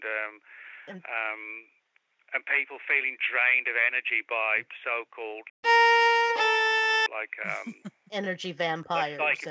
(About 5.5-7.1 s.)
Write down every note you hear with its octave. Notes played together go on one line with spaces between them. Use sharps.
A#4
A4